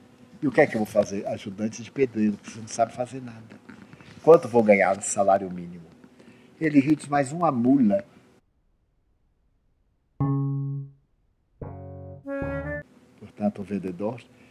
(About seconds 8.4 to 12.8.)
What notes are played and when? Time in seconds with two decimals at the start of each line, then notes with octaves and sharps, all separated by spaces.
10.20 C#3
11.61 F#2 C#3
12.25 C#4
12.41 D#2 A2 D3
12.64 D4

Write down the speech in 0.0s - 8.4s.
E o que é que eu vou fazer? Ajudante de pedreiro, porque você não sabe fazer nada. Quanto vou ganhar no salário mínimo? Ele riu diz, mais uma mula,